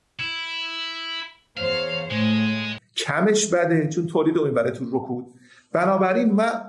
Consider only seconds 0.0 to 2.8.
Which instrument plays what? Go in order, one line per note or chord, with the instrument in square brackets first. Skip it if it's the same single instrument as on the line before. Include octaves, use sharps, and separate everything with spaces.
[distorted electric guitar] E4
[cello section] E2 C5 C#5 [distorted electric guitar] F5
[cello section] A2 [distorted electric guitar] G#3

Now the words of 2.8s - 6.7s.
کمش بده چون تولید رو می‌بره تو رکود. بنابراین من